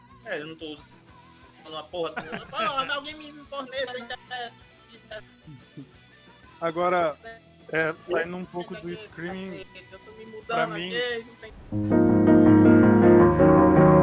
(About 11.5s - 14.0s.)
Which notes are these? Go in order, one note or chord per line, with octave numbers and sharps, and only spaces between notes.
G#2
F3 A#3 D#4
G#2
F3 A#3 D#4
G#2
F3 A#3 D#4
G#2
F3 A#3 D#4
D#2
D#3 F#3 C#4
D#2
D#3 F#3 C#4